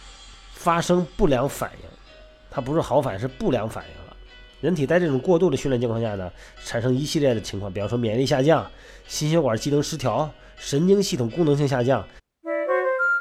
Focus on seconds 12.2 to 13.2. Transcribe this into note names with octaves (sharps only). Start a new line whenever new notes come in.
E4 D5
F#4 C5 C#5 C#6
C5
F6